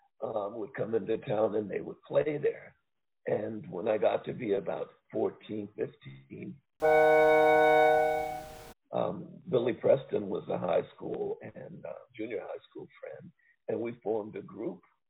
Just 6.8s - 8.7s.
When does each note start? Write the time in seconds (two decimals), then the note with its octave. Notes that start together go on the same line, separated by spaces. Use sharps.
6.83 D#3 F#5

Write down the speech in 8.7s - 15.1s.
um, Billy Preston was a high school and uh, junior high school friend, and we formed a group.